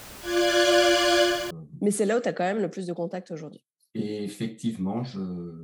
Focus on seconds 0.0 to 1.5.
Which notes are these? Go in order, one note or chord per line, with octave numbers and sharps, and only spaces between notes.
F4 D5 F#6 G#6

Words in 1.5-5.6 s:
Mais c'est là où tu as quand même le plus de contacts aujourd'hui. Et effectivement, je,